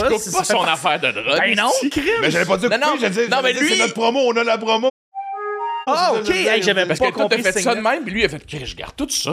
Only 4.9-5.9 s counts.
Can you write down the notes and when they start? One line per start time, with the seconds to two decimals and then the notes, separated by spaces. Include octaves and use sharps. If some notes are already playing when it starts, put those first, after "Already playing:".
5.14 G5
5.32 G#4
5.58 A#5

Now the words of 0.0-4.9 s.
Je coupe C'est- pas ça son affaire de drogue. Ben non, crime. Mais j'avais pas dit Non, non, couper, j'ai dit, non, mais j'avais dit, lui- c'est notre promo, on a la promo.